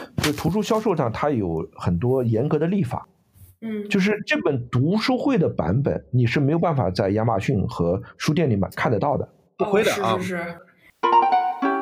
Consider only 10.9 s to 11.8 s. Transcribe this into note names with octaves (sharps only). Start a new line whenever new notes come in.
F4 A#4 B5
A#5
G5
F#5
C#4 E4 G4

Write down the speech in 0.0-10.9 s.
就图书销售上它有很多严格的立法，嗯，就是这本读书会的版本你是没有办法在亚马逊和书店里面看得到的，不会的啊，是是是，